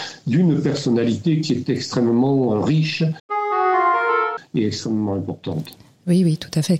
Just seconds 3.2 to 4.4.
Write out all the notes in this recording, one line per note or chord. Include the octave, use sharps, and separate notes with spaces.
G#4
F#4
F4
A#4
A4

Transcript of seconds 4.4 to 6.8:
et extrêmement importante. Oui, oui, tout à fait.